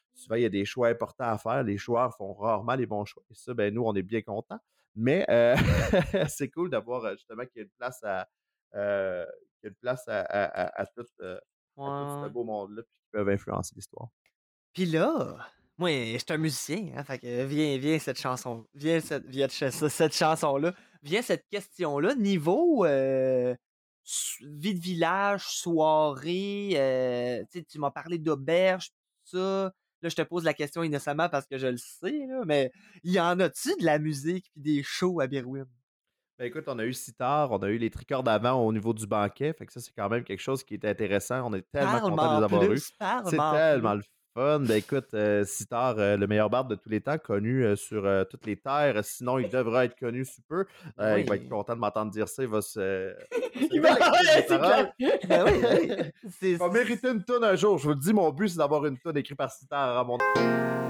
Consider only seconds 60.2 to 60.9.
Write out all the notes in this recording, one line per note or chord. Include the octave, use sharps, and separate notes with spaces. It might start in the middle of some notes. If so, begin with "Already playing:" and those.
Already playing: G#4 C5
C3 F3 A#3 A#4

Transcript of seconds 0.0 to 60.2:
souvent, il y a des choix importants à faire. Les joueurs font rarement les bons choix. Et ça, ben, nous, on est bien contents. Mais euh, c'est cool d'avoir justement qu'il y ait une place à, euh, qu'il y ait une place à, à, tout, ce beau monde-là qui peuvent influencer l'histoire. Puis là, moi, je suis un musicien, hein, fait que viens, viens cette chanson, viens cette, viens cette chanson-là, viens cette question-là, niveau euh, vie de village, soirée, euh, tu m'as parlé d'auberge, tout ça. Là, je te pose la question innocemment parce que je le sais, là, mais y en a-tu de la musique puis des shows à Berwyn? Ben écoute, on a eu Sitar, on a eu les tricords d'avant au niveau du banquet, fait que ça, c'est quand même quelque chose qui est intéressant. On est tellement content de les avoir eu. C'est tellement le fun. Ben écoute, euh, Sitar, euh, le meilleur barde de tous les temps, connu euh, sur toutes les terres. Sinon, il devrait être connu sous peu. Il va être content de m'entendre dire ça. Il va se. il va ben mériter une tonne un jour. Je vous le dis, mon but, c'est d'avoir une tonne écrite par Sitar à mon